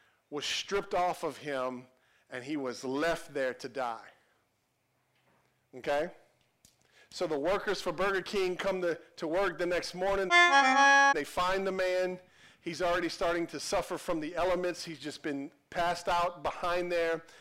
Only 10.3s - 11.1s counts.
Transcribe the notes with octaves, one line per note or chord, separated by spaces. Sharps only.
F4
C#4
C4
C#4